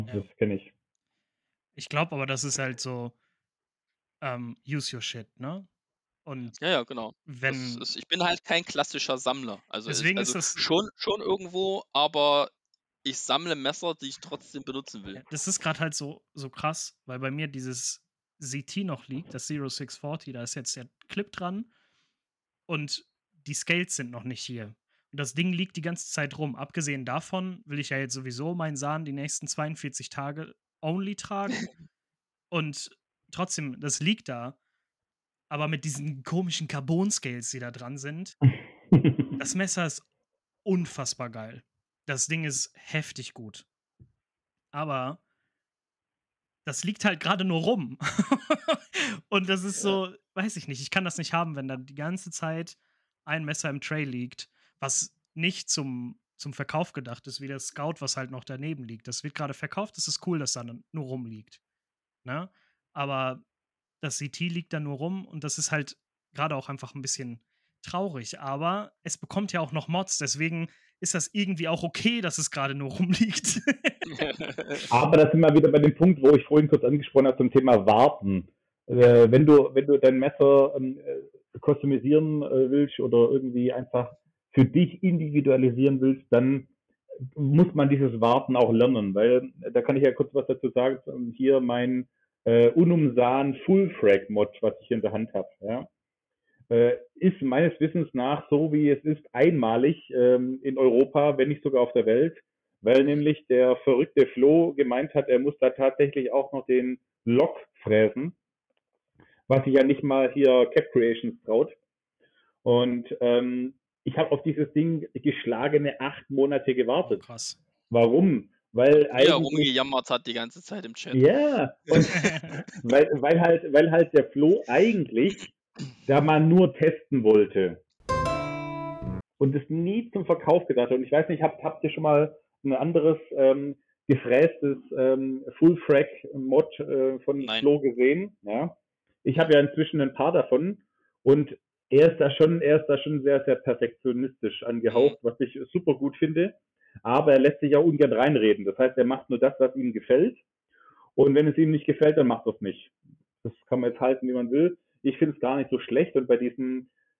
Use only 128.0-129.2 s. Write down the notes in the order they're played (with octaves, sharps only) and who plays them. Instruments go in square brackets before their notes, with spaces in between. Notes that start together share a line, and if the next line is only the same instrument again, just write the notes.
[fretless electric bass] G#1 D#2 B2 [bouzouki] C5
[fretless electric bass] D3 [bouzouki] E4
[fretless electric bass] B1 F#2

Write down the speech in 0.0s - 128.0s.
das kenne ich. Ich glaube aber, das ist halt so ähm, use your shit, ne? Und Ja, ja, genau. wenn. Ist, ich bin halt kein klassischer Sammler. Also, es- Deswegen also ist das- schon, schon irgendwo, aber ich sammle Messer, die ich trotzdem benutzen will. Das ist gerade halt so, so krass, weil bei mir dieses ZT noch liegt, das 0640, da ist jetzt der Clip dran und die Scales sind noch nicht hier. Und das Ding liegt die ganze Zeit rum. Abgesehen davon will ich ja jetzt sowieso meinen Sahn die nächsten 42 Tage only tragen. und trotzdem, das liegt da. Aber mit diesen komischen Carbon-Scales, die da dran sind, das Messer ist unfassbar geil. Das Ding ist heftig gut. Aber das liegt halt gerade nur rum. Und das ist so, weiß ich nicht, ich kann das nicht haben, wenn da die ganze Zeit ein Messer im Tray liegt, was nicht zum, zum Verkauf gedacht ist, wie das Scout, was halt noch daneben liegt. Das wird gerade verkauft, das ist cool, dass da nur rumliegt. Ne? Aber das CT liegt da nur rum und das ist halt gerade auch einfach ein bisschen traurig. Aber es bekommt ja auch noch Mods, deswegen ist das irgendwie auch okay, dass es gerade nur rumliegt. Aber da sind wir wieder bei dem Punkt, wo ich vorhin kurz angesprochen habe zum Thema Warten. Äh, wenn du, wenn du dein Messer ähm, äh, customisieren äh, willst oder irgendwie einfach für dich individualisieren willst, dann muss man dieses Warten auch lernen, weil äh, da kann ich ja kurz was dazu sagen. Ähm, Hier mein äh, Unumsan Full Frag Mod, was ich in der Hand habe, ja, äh, ist meines Wissens nach so wie es ist einmalig ähm, in Europa, wenn nicht sogar auf der Welt weil nämlich der verrückte Flo gemeint hat, er muss da tatsächlich auch noch den Lock fräsen, was sich ja nicht mal hier Cap Creations traut. Und ähm, ich habe auf dieses Ding geschlagene acht Monate gewartet. Krass. Warum? Weil Ja, rumgejammert hat die ganze Zeit im Chat. ja, und weil, weil halt, weil halt der Flo eigentlich da mal nur testen wollte